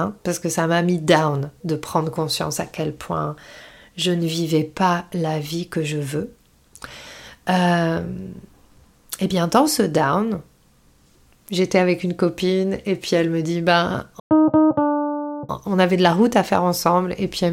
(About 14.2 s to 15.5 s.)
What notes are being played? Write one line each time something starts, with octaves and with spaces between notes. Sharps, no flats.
D#4
D#4
D4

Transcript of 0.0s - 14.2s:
hein, parce que ça m'a mis down de prendre conscience à quel point je ne vivais pas la vie que je veux. Euh, et bien dans ce down, j'étais avec une copine et puis elle me dit ben